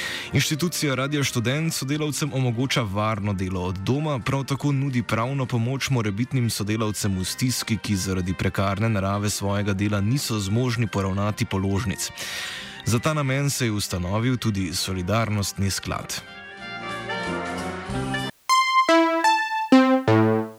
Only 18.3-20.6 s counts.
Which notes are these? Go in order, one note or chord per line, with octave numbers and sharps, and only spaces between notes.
C6
E4
A5
C4
A2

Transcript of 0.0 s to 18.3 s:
Inštitucija Radio Student sodelavcem omogoča varno delo od doma, prav tako nudi pravno pomoč morebitnim sodelavcem v stiski, ki zaradi prekarne narave svojega dela niso zmožni poravnati položnic. Za ta namen se je ustanovil tudi solidarnostni sklad.